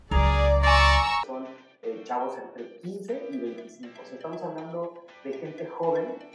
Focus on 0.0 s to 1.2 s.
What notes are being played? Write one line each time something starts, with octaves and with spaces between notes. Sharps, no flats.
C#2 F#3 G#4 A#4 D5
D5 G#5 A#5 C6 C#6 E6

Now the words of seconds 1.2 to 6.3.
son eh, chavos entre 15 y 25. O sea, estamos hablando de gente joven